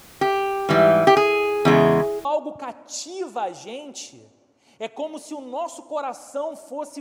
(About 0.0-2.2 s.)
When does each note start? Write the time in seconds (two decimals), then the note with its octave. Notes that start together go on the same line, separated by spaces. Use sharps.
0.21 G4
0.69 G#2 E3 G3
1.07 G4
1.17 G#4
1.65 E2 C#3 G#3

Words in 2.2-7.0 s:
algo cativa a gente, é como se o nosso coração fosse